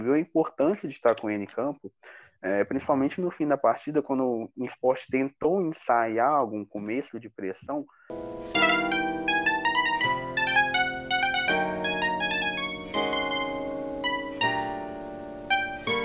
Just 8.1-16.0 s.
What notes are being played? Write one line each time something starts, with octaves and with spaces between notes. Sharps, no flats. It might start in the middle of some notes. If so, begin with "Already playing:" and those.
Already playing: A#2 F3 G#3 B3 E4
D#3 G3 B3 E4 G4 F5
E5
F5
G5
G#5
A5
A#5
B5
A#5
D2 C3 F3 B5
A5
G5
G#5
F#5
F#5
G5
F#5
F#2 D3 F#3 A#3 D#4 G5
G#5
A#5
G#5
A5
G#5
C#6
C3 D#3 G#3 C#4 F#4 C6
C6
C6
B5
A#2 F#3 A3 D4 G4 A#5
G5
D3 G3 A#3 D4 C#6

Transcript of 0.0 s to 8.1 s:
viu a importância de estar com ele em campo, é, principalmente no fim da partida, quando o esporte tentou ensaiar algum começo de pressão,